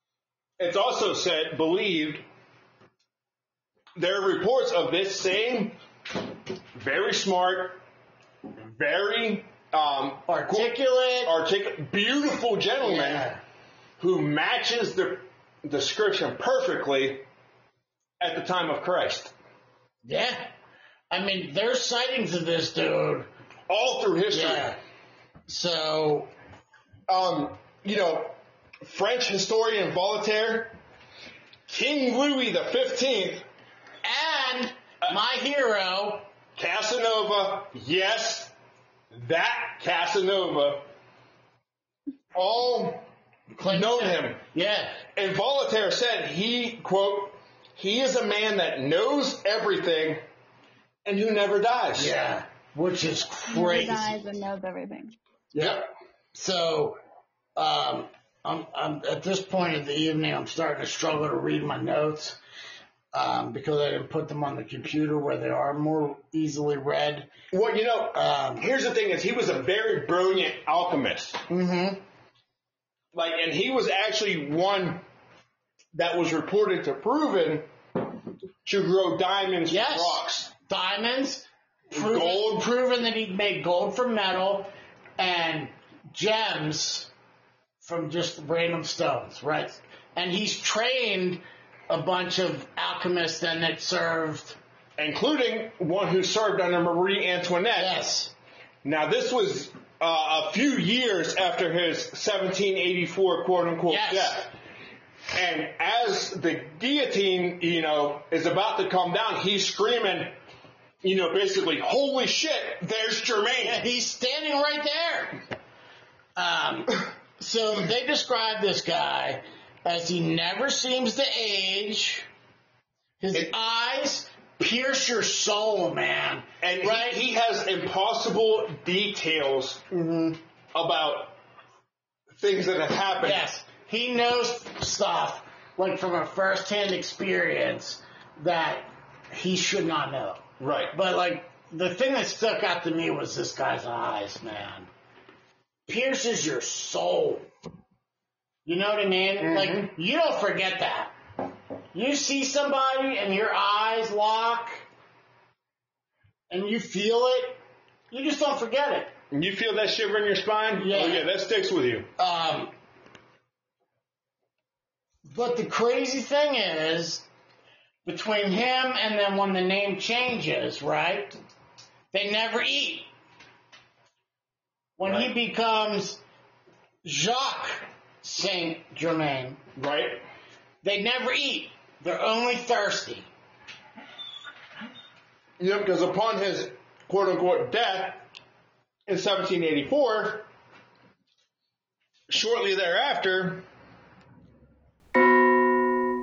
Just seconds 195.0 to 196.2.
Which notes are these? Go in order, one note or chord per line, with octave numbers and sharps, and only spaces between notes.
B3 F#4 C5 B5 A#6 C#7